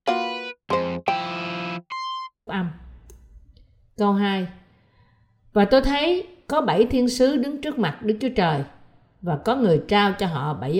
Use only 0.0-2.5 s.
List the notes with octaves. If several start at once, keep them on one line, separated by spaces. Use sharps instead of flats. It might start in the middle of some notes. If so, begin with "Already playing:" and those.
A#3 F4 F#4 B4
F2 G#3 C5
F3 E4 G5
C6